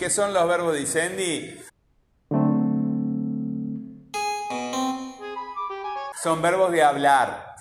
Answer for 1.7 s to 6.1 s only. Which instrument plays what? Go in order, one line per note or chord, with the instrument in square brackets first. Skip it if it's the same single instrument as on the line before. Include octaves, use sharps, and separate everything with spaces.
[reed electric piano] D3 F#3 A3 C4
[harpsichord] G#4
B2
C4
[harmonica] G#4
B5
D6
G4
G#5
C#5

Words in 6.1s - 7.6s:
Son verbos de hablar.